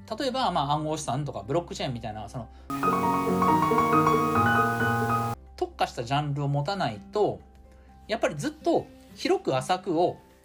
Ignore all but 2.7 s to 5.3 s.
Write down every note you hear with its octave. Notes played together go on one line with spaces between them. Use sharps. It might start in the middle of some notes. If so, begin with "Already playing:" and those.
Already playing: C#3 D#6
F#3 A#3 D#6
C#6
C#3 A#5
C#6
F#3 A#3
C#6
D#3 A#5
C#6
A#3
C#6
D#3 D#6
C#6
A#3
A#2 D#6
F#6
A#3 D#6
A#2 F#6
A#3
D#6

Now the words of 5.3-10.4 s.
特化したジャンルを持たないと、やっぱりずっと広く浅くを